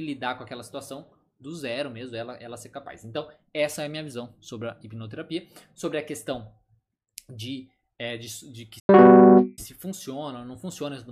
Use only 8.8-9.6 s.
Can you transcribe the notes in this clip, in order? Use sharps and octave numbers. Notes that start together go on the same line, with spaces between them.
G3 B3 F#4